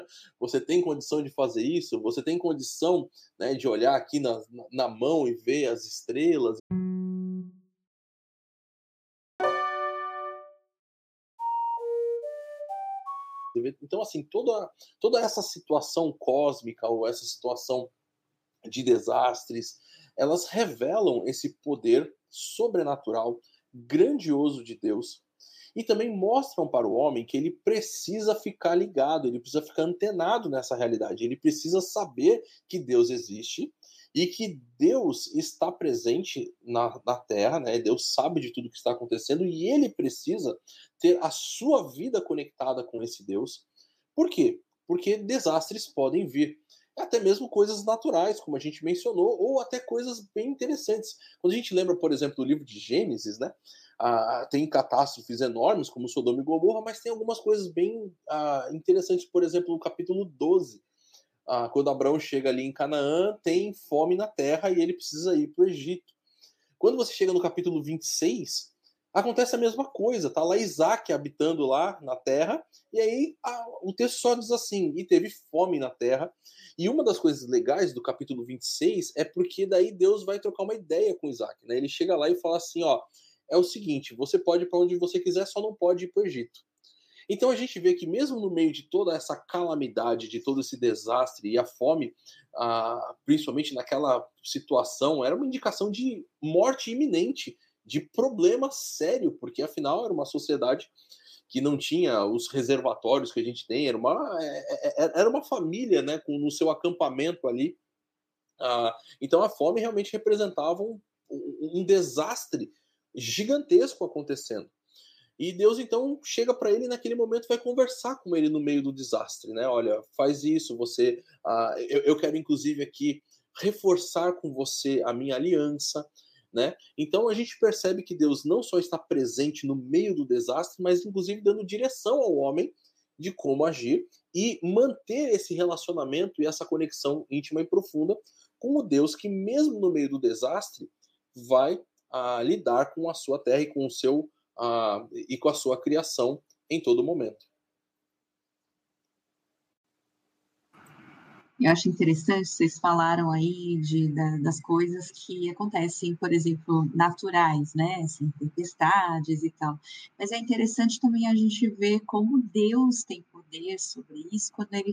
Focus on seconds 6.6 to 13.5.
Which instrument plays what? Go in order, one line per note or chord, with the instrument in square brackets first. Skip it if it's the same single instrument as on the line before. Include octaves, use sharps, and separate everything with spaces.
[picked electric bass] F#3
[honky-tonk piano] F#4 D5
[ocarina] A#5
A#4
D5
G5
C#6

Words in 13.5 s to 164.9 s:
E ver... Então, assim, toda, toda essa situação cósmica ou essa situação de desastres, elas revelam esse poder sobrenatural, grandioso de Deus. E também mostram para o homem que ele precisa ficar ligado, ele precisa ficar antenado nessa realidade, ele precisa saber que Deus existe e que Deus está presente na, na Terra, né? Deus sabe de tudo que está acontecendo e ele precisa ter a sua vida conectada com esse Deus. Por quê? Porque desastres podem vir. Até mesmo coisas naturais, como a gente mencionou, ou até coisas bem interessantes. Quando a gente lembra, por exemplo, do livro de Gênesis, né? Ah, tem catástrofes enormes, como Sodoma e Gomorra, mas tem algumas coisas bem ah, interessantes, por exemplo, no capítulo 12 ah, quando Abraão chega ali em Canaã, tem fome na terra e ele precisa ir para o Egito. Quando você chega no capítulo 26, acontece a mesma coisa. Tá lá Isaac habitando lá na terra, e aí a, o texto só diz assim: e teve fome na terra. E uma das coisas legais do capítulo 26 é porque daí Deus vai trocar uma ideia com Isaac. Né? Ele chega lá e fala assim: ó, é o seguinte, você pode ir para onde você quiser, só não pode ir para o Egito. Então a gente vê que mesmo no meio de toda essa calamidade, de todo esse desastre e a fome, ah, principalmente naquela situação, era uma indicação de morte iminente, de problema sério, porque afinal era uma sociedade que não tinha os reservatórios que a gente tem, era uma, é, é, é, era uma família né, com, no seu acampamento ali. Ah, então a fome realmente representava um, um desastre gigantesco acontecendo. E Deus então chega para ele naquele momento vai conversar com ele no meio do desastre, né? Olha, faz isso, você, uh, eu, eu, quero inclusive aqui reforçar com você a minha aliança, né? Então a gente percebe que Deus não só está presente no meio do desastre, mas inclusive dando direção ao homem de como agir e manter esse relacionamento e essa conexão íntima e profunda com o Deus que mesmo no meio do desastre vai uh, lidar com a sua terra e com o seu uh, e com a sua criação em todo momento. Eu acho interessante, vocês falaram aí de, da, das coisas que acontecem, por exemplo, naturais, né, assim, tempestades e tal. Mas é interessante também a gente ver como Deus tem poder sobre isso quando ele